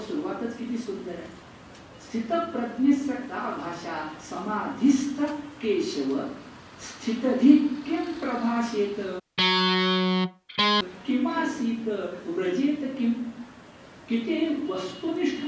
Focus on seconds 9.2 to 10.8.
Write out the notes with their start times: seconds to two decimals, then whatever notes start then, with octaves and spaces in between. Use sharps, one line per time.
9.39 F#3
10.59 G#3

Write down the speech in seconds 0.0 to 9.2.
सुरुवातच किती सुंदर आहे. स्थितप्रज्ञेस का भाषा समाधिस्थ केशव. स्थितधी किम प्रभाषेत